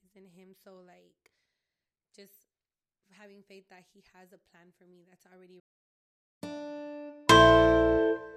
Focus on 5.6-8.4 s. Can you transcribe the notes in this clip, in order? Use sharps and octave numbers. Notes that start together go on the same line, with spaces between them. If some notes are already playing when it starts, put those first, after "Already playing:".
D4
A#1 E4 A4 C5 D5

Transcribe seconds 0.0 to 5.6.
is in Him. So, like, just having faith that He has a plan for me that's already